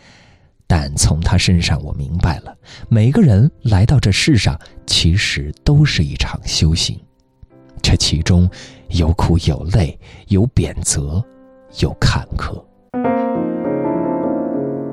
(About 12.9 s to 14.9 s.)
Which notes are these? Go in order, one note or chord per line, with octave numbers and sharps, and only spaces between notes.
B3
A#3 C4
F3 D#4 F4
C#3 C#4 D#4
D4 E4
F3
C4 D4
A#3 C#4 D#4
C#3